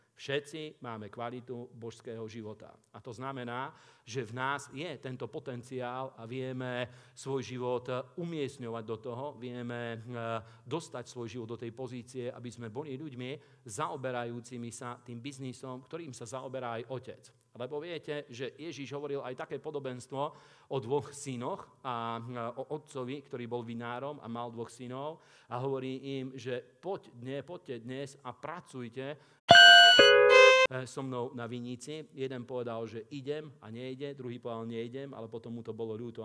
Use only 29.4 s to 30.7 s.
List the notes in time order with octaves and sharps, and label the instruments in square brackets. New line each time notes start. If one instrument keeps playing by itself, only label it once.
[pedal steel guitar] F5 G6 [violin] F#6
[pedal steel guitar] G#4 B4 C#5
[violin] C5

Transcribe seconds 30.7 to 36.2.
so mnou na viníci. Jeden povedal, že idem a nejde, druhý povedal, nejdem, ale potom mu to bolo ľúto